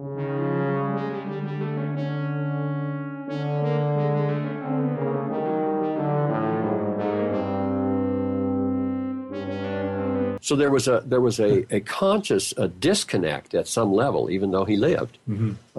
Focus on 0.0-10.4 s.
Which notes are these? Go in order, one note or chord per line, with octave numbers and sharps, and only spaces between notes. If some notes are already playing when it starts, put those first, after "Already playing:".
Already playing: C#3
D#3
F3
F#3
G3
G#3
G3
D3 G3
G3
A3
C#4
C#4
D3 C#4
A#3
G#3
G#3
A3
C#4
D3 C4
B3
C#3 A#3
A3
D#3 G3
F#3
G3
G3
D3 F#3
E3
A2
F3
G#2 F#3
G3
G#2 A3
A#3
G2 C4
G2 C#4
C#4
D4
C#4
C4
B3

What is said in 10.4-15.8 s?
So there was a there was a, a conscious a disconnect at some level, even though he lived. Mm-hmm.